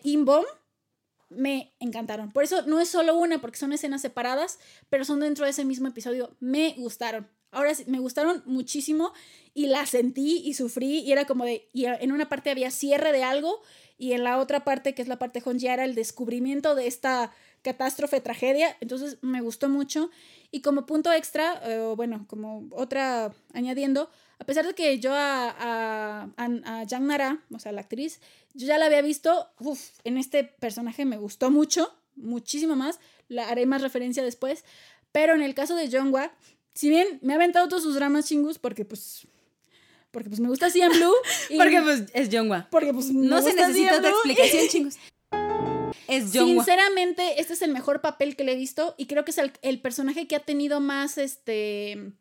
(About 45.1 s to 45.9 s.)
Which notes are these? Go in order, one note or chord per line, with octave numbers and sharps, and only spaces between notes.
E2 G#4 G#5
A4 A5
C3 D#3 F#3
A4 A5